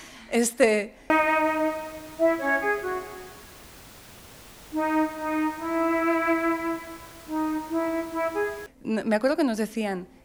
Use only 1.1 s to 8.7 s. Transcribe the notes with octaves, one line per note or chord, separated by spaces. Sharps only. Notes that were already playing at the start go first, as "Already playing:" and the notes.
Already playing: D#4 D#5
E4 E5
C#4 C#5
G#4
F#4
D#4
D#4
E4
D#4
E4
E4
G#4